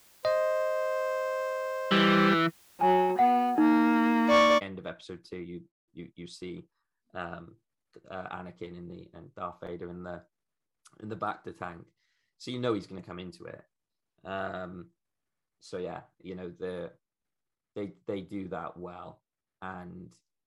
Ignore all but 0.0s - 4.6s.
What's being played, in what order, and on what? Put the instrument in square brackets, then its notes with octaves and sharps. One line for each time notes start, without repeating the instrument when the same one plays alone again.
[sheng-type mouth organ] C5 [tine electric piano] D#5
[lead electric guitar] E3 [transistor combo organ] G3
[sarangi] F#3 [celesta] G#5
[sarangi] B3 [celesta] F#5
[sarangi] A#3 [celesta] D#4
[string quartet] D5 C#6